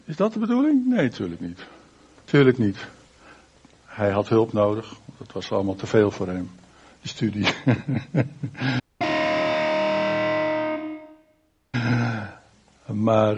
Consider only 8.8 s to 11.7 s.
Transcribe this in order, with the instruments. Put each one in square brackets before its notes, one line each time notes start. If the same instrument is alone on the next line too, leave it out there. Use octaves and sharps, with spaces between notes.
[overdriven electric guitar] D#4 F4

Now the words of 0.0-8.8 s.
is dat de bedoeling? Nee, natuurlijk niet. Tuurlijk niet. Hij had hulp nodig. Dat was allemaal te veel voor hem. die studie.